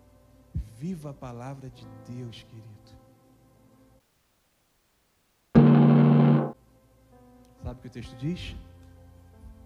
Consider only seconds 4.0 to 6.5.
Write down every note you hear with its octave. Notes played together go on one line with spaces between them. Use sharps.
D3 F#3 G#3 A#3